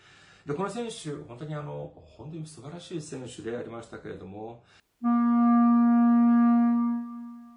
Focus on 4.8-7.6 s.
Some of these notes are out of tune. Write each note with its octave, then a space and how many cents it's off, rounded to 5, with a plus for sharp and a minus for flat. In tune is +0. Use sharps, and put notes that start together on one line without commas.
A#3 +25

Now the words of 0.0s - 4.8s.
で、この選手、本当にあの、本当に素晴らしい選手でありましたけれども、